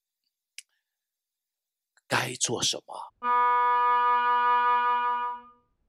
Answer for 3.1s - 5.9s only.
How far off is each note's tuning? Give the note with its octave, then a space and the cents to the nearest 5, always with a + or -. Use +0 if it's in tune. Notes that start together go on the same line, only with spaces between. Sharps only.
B3 -25